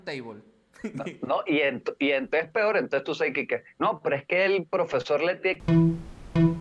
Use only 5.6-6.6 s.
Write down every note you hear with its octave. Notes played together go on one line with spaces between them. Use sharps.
E3
E3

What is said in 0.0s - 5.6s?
table? No, y, y entonces peor, entonces tú sabes que, no, pero es que el profesor le tiene